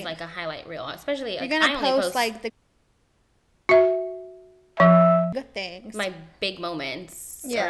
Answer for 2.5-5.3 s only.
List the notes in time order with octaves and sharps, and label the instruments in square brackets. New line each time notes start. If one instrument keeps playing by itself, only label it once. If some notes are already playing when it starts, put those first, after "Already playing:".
[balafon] F#4 E5
[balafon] F3 [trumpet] E5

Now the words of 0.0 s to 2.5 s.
is like a highlight reel, especially You're like, gonna I only post, post like the